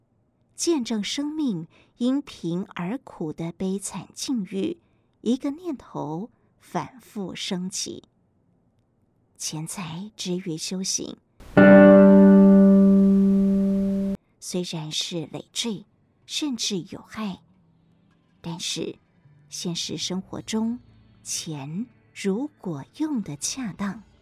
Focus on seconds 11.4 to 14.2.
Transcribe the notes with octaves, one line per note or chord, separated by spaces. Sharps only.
G3 D4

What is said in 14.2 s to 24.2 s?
虽然是累赘，甚至有害，但是现实生活中，钱如果用得恰当，